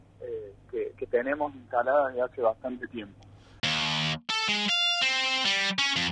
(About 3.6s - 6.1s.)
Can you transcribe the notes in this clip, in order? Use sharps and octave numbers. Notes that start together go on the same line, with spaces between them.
D#2
A4
G#3
F5
C4
G3
C#4
F2